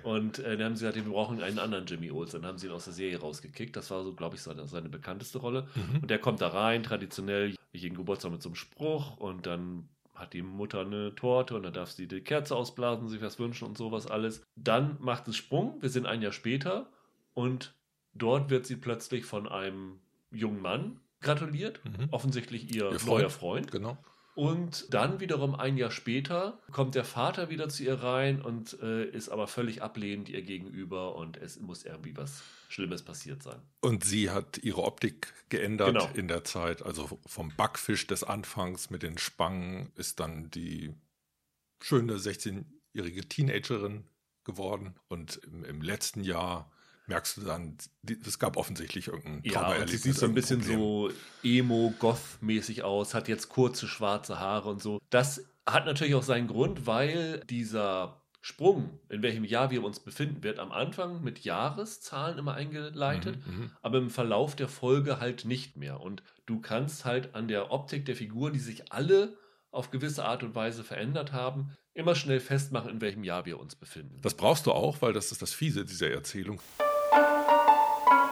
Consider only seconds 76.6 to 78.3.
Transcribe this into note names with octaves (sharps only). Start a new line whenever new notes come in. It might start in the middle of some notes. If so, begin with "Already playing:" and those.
D5
D4 F4 A5
D4 A#5
A5
C#4 B5